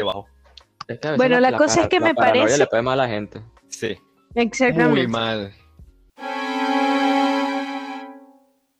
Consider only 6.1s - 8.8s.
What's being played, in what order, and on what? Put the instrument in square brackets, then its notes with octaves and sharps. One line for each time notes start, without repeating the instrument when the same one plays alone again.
[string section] C4 C#4 A4 G5 G#5 B5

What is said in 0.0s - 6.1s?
bajó. Es que Bueno, la cosa es que me parece- le puede mal a la gente. Sí. exactamente. Muy mal.